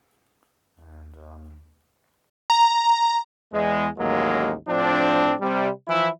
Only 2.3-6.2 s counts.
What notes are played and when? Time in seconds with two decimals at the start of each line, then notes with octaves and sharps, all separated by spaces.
2.50 A#5
3.53 E2 G#3
3.98 A1 D#2 F#3 G#3 A#3
4.68 A2 F3 C4 D4
5.41 C3 G3
5.88 E3 F3 E4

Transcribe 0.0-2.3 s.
And um,